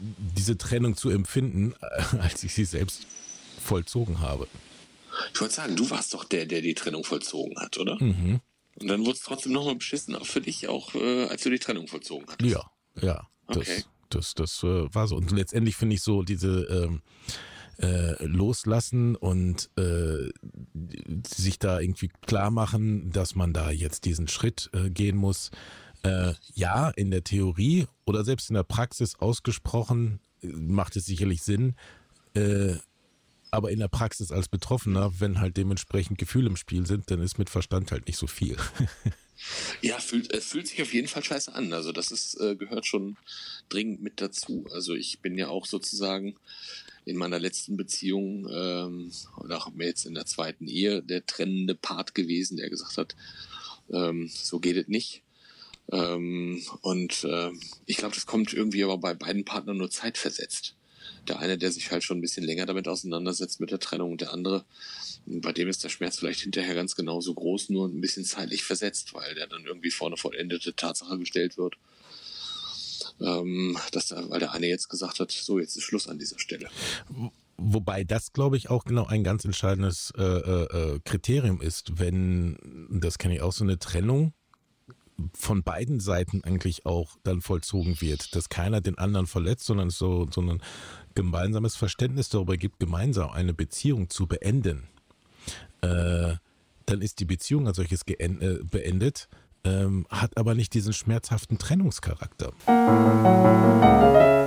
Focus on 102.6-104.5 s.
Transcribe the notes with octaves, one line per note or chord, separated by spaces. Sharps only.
A#3 F#5
A2
A2
F#3 F#5
A2
A#3
C#2 F#5
C#3 F5
D#5
C#3 E5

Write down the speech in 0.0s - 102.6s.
diese Trennung zu empfinden, äh, als ich sie selbst vollzogen habe. Ich wollte sagen, du warst doch der, der die Trennung vollzogen hat, oder? Mhm. Und dann wurde es trotzdem nochmal beschissen, auch für dich, auch äh, als du die Trennung vollzogen hattest. Ja, ja. Das, okay. das, das, das äh, war so. Und letztendlich finde ich so diese ähm, äh, loslassen und äh, sich da irgendwie klar machen, dass man da jetzt diesen Schritt äh, gehen muss. Äh, ja, in der Theorie oder selbst in der Praxis ausgesprochen äh, macht es sicherlich Sinn. Äh, aber in der Praxis als Betroffener, wenn halt dementsprechend Gefühle im Spiel sind, dann ist mit Verstand halt nicht so viel. Ja, fühlt, äh, fühlt sich auf jeden Fall scheiße an. Also das ist, äh, gehört schon dringend mit dazu. Also ich bin ja auch sozusagen in meiner letzten Beziehung ähm, oder auch jetzt in der zweiten Ehe der trennende Part gewesen, der gesagt hat, ähm, so geht es nicht. Ähm, und äh, ich glaube, das kommt irgendwie aber bei beiden Partnern nur zeitversetzt. Der eine, der sich halt schon ein bisschen länger damit auseinandersetzt mit der Trennung und der andere, bei dem ist der Schmerz vielleicht hinterher ganz genauso groß, nur ein bisschen zeitlich versetzt, weil der dann irgendwie vor eine vollendete Tatsache gestellt wird. Ähm, dass weil der eine jetzt gesagt hat, so jetzt ist Schluss an dieser Stelle. Wobei das, glaube ich, auch genau ein ganz entscheidendes äh, äh, Kriterium ist, wenn, das kenne ich auch, so eine Trennung von beiden Seiten eigentlich auch dann vollzogen wird, dass keiner den anderen verletzt, sondern so, so ein gemeinsames Verständnis darüber gibt, gemeinsam eine Beziehung zu beenden, äh, dann ist die Beziehung als solches äh, beendet, ähm, hat aber nicht diesen schmerzhaften Trennungscharakter.